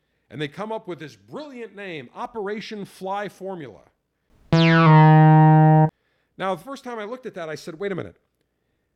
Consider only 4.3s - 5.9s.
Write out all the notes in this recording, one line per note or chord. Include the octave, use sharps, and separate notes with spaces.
E3
D#3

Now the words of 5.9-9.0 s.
Now, the first time I looked at that, I said, wait a minute.